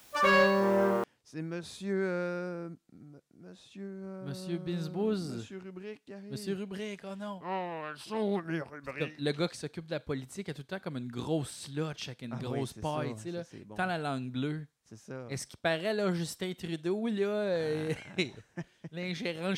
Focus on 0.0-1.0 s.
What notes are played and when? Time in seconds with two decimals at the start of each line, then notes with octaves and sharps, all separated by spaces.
0.14 D5
0.23 G3 C#5
0.57 A#2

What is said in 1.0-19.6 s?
C'est monsieur. euh, m- monsieur. euh, Monsieur Binsbouz. Monsieur Rubrique qui arrive. Monsieur Rubrique, oh non! Oh, elles sont les Comme rubriques. le gars qui s'occupe de la politique a tout le temps comme une grosse slotch avec une Ah oui, grosse c'est paille, tu sais, là. bon. Tant la langue bleue. C'est ça. Est-ce qu'il paraît, là, Justin Trudeau, là, euh, l'ingérence